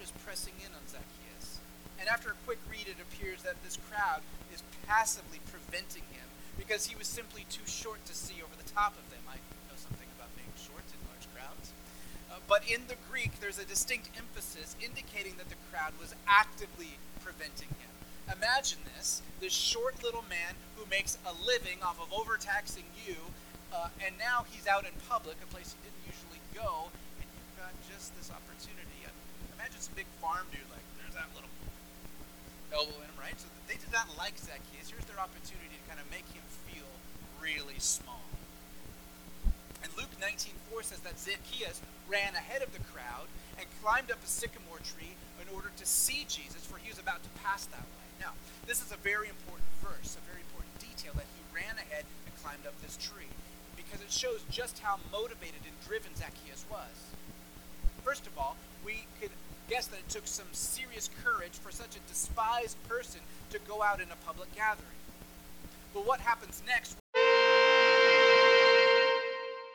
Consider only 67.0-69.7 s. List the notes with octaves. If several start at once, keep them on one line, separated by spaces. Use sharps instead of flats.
A#4 C5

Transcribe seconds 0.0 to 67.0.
is pressing in on Zacchaeus. And after a quick read, it appears that this crowd is passively preventing him because he was simply too short to see over the top of them. I know something about being short in large crowds. Uh, but in the Greek, there's a distinct emphasis indicating that the crowd was actively preventing him. Imagine this this short little man who makes a living off of overtaxing you, uh, and now he's out in public, a place he didn't usually go, and you've got just this opportunity. Imagine some big farm dude, like, there's that little elbow in him, right? So they did not like Zacchaeus. Here's their opportunity to kind of make him feel really small. And Luke 19:4 says that Zacchaeus ran ahead of the crowd and climbed up a sycamore tree in order to see Jesus, for he was about to pass that way. Now, this is a very important verse, a very important detail that he ran ahead and climbed up this tree, because it shows just how motivated and driven Zacchaeus was. First of all, we could guess that it took some serious courage for such a despised person to go out in a public gathering. But what happens next